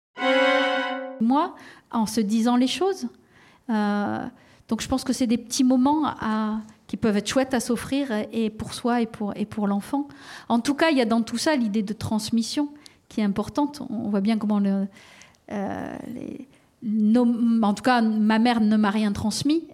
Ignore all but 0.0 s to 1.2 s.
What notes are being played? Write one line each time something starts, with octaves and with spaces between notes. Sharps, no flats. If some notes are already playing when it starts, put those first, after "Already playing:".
C4 C#4 C5 F#5 B5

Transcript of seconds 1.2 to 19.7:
moi, en se disant les choses. Euh, donc je pense que c'est des petits moments qui peuvent être chouettes à s'offrir et pour soi et pour, et pour l'enfant. En tout cas, il y a dans tout ça l'idée de transmission qui est importante. On voit bien comment euh, en tout cas, ma mère ne m'a rien transmis